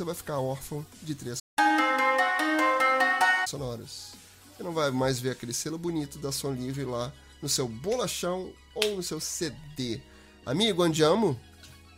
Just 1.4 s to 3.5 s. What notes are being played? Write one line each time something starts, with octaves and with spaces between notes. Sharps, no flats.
D#4 G#5
C4
C4
F#4
D#4
C4
C4
F#4
F#4 A#5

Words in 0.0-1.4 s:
vai ficar órfão de trilhas